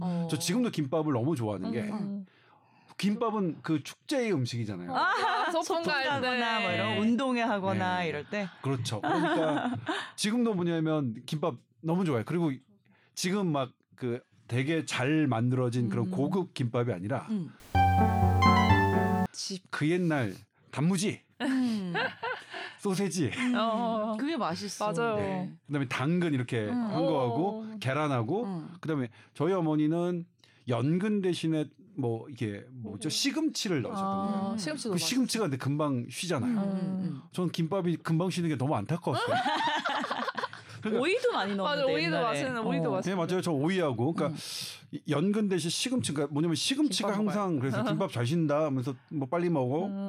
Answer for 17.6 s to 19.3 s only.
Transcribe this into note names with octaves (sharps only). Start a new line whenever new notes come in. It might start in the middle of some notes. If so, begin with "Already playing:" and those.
F#2 G5
F#3 A3
F#2
F#3 A3 C6
B5
G2 A5
F#3 A3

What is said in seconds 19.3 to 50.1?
집. 그 옛날 단무지, 음. 소세지, 어. 그게 맛있어. 맞아요. 네. 그다음에 당근 이렇게 음. 한 거하고 어. 계란하고 음. 그다음에 저희 어머니는 연근 대신에 뭐 이게 뭐죠 시금치를 넣으셨거든요. 아, 시금치도 그 시금치가 근데 금방 쉬잖아요. 음, 음. 저는 김밥이 금방 쉬는 게 너무 안타까웠어요. 그러니까 오이도 많이 맞아, 넣었는데 오이도 옛날에. 맛있는, 오이도 어. 맛있는. 네 맞아요. 저 오이하고 그러니까 연근 대신 시금치가 뭐냐면 시금치가 항상 그래서 김밥 잘 쉰다 하면서 뭐 빨리 먹어 음.